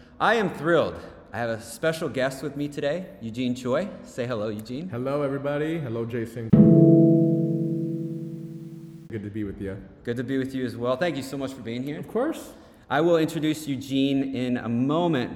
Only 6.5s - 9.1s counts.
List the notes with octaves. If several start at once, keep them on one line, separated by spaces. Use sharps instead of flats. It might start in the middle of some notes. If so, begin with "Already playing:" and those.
D3 E3 F3 G#3 A3